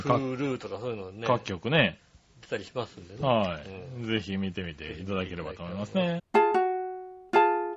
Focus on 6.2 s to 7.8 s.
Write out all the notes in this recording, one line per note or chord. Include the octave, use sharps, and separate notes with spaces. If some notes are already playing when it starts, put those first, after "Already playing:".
F4 G#4 A5
F#4
F4 G#4 A5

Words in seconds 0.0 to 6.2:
各 Hulu とかそういうのね、各局ね。出たりしますんでね。はうい。ぜひ見てみていただければと思いますね。